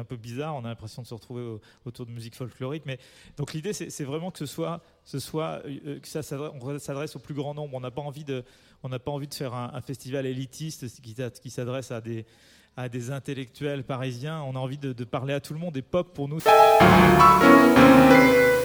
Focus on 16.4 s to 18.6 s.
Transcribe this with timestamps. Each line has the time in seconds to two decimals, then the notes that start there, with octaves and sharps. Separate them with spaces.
16.46 A4 D#5 E5 G5 G#5
16.80 G#1 D2 F#3 F4 F5
17.19 B5 C#6 E6
17.41 B3 C#4 E4 A#4
17.76 D#2 C3 C4 C#4
18.11 B4 C7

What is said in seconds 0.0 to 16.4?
peu bizarre. On a l'impression de se retrouver au- autour de musique folklorique. Mais donc l'idée, c'est, vraiment que ce soit, euh, que ça s'adresse, au plus grand nombre. On n'a pas envie de, on n'a pas envie de faire un, festival élitiste qui, s'a- qui s'adresse à des intellectuels parisiens. On a envie de, parler à tout le monde. Et pop, pour nous,